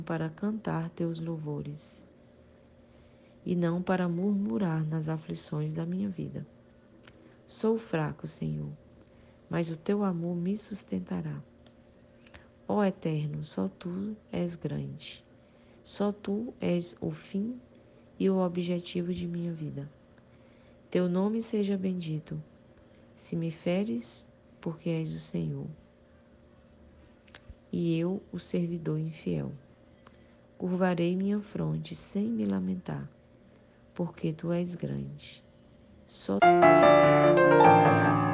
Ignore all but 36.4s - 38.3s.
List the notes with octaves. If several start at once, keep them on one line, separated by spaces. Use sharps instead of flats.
F3 F5
D2 E5
D2 D5
D3
F3 D5
C5
D3
A#4
A5
A1 G5
A1
D2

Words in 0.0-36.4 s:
para cantar teus louvores, e não para murmurar nas aflições da minha vida. Sou fraco, Senhor, mas o teu amor me sustentará. Ó Eterno, só tu és grande. Só tu és o fim e o objetivo de minha vida. Teu nome seja bendito. Se me feres, porque és o Senhor. E eu, o servidor infiel. Curvarei minha fronte sem me lamentar, porque tu és grande. Só